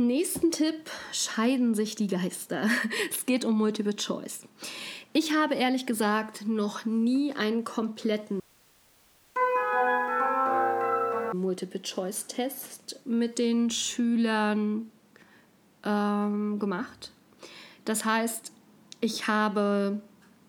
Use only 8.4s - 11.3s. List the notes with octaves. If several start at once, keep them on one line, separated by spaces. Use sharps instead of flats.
B4
G#4
B3
G#5
A4
C4
A#2
E5
A3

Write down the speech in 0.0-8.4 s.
nächsten Tipp scheiden sich die Geister. Es geht um Multiple Choice. Ich habe ehrlich gesagt noch nie einen kompletten